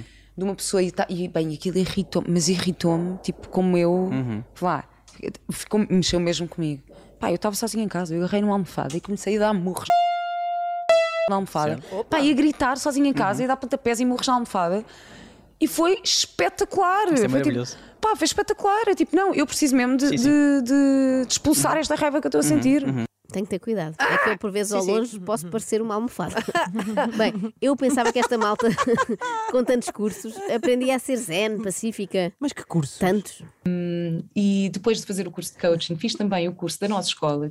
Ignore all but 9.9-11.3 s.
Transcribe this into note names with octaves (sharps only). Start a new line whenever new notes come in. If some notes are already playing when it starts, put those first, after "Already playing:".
Already playing: F5
E5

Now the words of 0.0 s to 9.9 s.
de uma pessoa e, tá- e bem, aquilo irritou-me, mas irritou-me, tipo, como eu, vá, ficou, mexeu mesmo comigo. Pá, eu estava sozinha em casa, eu agarrei numa almofada e comecei a dar murros